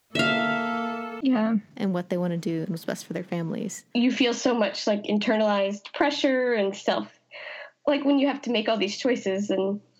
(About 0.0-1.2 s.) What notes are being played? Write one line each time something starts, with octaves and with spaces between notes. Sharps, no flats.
A#3 A4 E5 F5